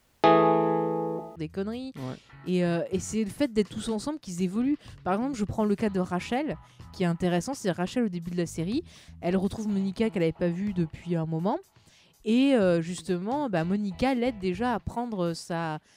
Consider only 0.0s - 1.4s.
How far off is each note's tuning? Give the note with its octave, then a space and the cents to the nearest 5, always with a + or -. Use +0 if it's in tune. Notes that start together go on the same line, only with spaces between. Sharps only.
E3 +0 A3 +0 G#4 -5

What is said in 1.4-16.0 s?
des conneries. Ouais. Et, euh, et c'est le fait d'être tous ensemble qu'ils évoluent. Par exemple, je prends le cas de Rachel, qui est intéressant. C'est Rachel au début de la série. Elle retrouve Monica qu'elle n'avait pas vue depuis un moment. Et euh, justement, bah, Monica l'aide déjà à prendre sa,